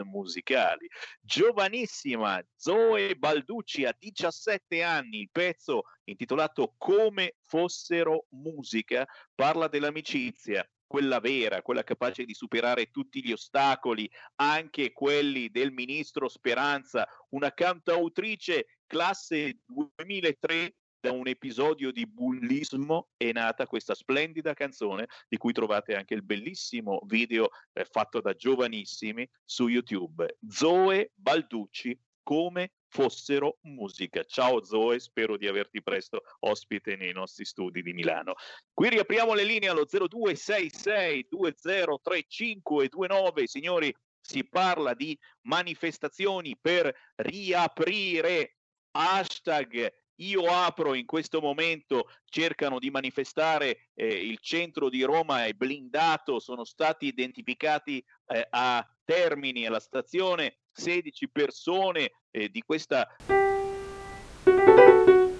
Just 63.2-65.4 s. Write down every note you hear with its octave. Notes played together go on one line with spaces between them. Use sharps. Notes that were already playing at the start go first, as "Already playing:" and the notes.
G4
F#4
G4
F#4 A4
G4 B4
F#4 A4
F#4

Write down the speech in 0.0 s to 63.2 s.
musicali. Giovanissima Zoe Balducci a 17 anni, il pezzo intitolato Come fossero musica parla dell'amicizia, quella vera, quella capace di superare tutti gli ostacoli, anche quelli del ministro Speranza, una cantautrice classe 2003 da un episodio di bullismo è nata questa splendida canzone di cui trovate anche il bellissimo video eh, fatto da giovanissimi su YouTube. Zoe Balducci come fossero musica. Ciao Zoe, spero di averti presto ospite nei nostri studi di Milano. Qui riapriamo le linee allo 0266 203529, signori, si parla di manifestazioni per riaprire hashtag io apro in questo momento, cercano di manifestare, eh, il centro di Roma è blindato, sono stati identificati eh, a Termini, alla stazione, 16 persone eh, di questa